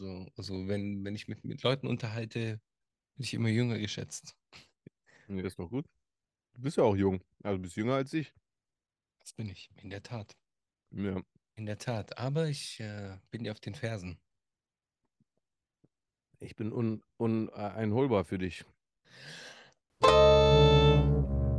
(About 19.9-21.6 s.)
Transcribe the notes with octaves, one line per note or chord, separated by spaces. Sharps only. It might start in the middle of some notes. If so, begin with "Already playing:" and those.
C#2 C#3 A4 C5 D#5
D3
C#2 A#2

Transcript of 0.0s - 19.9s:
So. Also wenn, wenn ich mit, mit Leuten unterhalte, bin ich immer jünger geschätzt. Ja, ist doch gut. Du bist ja auch jung. Also du bist jünger als ich. Das bin ich, in der Tat. Ja. In der Tat. Aber ich äh, bin dir auf den Fersen. Ich bin un, un, äh, einholbar für dich.